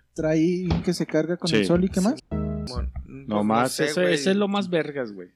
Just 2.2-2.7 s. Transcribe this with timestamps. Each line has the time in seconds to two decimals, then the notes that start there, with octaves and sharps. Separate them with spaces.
2.31 D#2 D#3 G#3 E5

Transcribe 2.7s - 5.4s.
Simón. No Pues, más, sé, eso, eso es lo más vergas, güey.